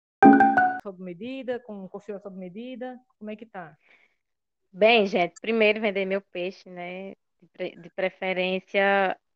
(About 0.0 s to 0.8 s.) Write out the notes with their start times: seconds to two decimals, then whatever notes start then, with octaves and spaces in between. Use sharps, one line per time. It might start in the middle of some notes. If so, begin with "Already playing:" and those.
0.23 A3 C#4 F4 G#4 G5 G6
0.33 F#6
0.40 G5 G6
0.57 F#5 F#6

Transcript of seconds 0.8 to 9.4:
sob medida, com costura sob medida? Como é que tá? Bem, gente, primeiro vender meu peixe, né? De, pre- de preferência